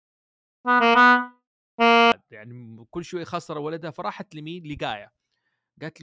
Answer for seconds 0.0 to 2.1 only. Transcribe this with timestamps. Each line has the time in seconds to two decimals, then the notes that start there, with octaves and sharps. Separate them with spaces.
0.67 B3
0.80 A#3
0.95 B3
1.80 A#3